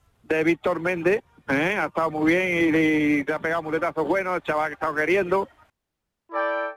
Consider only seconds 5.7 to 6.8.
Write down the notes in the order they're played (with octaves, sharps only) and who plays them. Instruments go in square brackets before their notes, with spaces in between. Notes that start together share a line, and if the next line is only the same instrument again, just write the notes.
[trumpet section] E4 A4 D5 G5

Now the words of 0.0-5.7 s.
de Víctor Méndez ¿eh? ha estado muy bien y, y le ha pegado muletazos buenos, el chaval que estaba queriendo